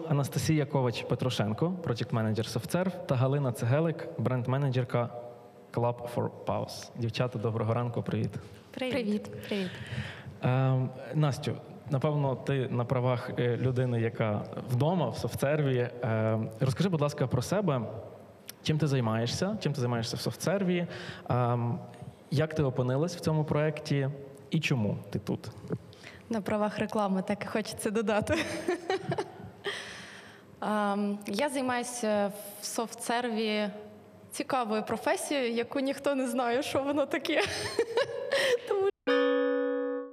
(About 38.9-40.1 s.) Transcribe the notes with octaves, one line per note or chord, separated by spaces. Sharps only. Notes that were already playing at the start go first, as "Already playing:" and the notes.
C#4 B4 C#5 C#6 D#6 A6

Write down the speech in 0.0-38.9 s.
Анастасія Ковач Петрушенко, проєкт-менеджер SoftServe, та Галина Цегелик, бренд-менеджерка Club for Pause. Дівчата, доброго ранку, привіт. Привіт. Привіт. Ем, Настю, напевно, ти на правах е, людини, яка вдома в софтсерві. Ем, розкажи, будь ласка, про себе. Чим ти займаєшся? Чим ти займаєшся в софтсерві? Ем, як ти опинилась в цьому проєкті і чому ти тут? На правах реклами так і хочеться додати. Я займаюся в софтсерві цікавою професією, яку ніхто не знає, що воно таке. Тому